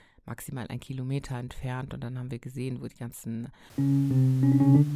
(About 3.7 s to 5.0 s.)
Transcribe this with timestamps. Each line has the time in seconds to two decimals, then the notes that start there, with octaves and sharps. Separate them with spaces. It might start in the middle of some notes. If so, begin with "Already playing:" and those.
3.78 C#3 C#4
4.11 C3 C4
4.43 C#4
4.52 D4
4.60 C#3 C#4
4.75 D3 D4